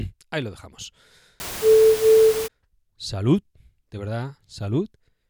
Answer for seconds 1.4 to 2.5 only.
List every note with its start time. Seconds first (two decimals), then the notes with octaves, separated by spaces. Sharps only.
1.63 A4
2.02 A4